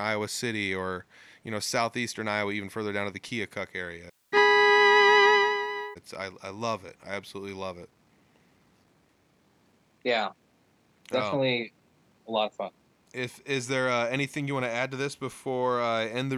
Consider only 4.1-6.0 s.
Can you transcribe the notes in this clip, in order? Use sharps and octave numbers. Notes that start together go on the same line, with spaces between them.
G#4 B5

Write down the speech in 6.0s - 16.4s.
It's I, I love it. I absolutely love it. Yeah, Oh. definitely a lot of fun. If is there uh, anything you want to add to this before I end the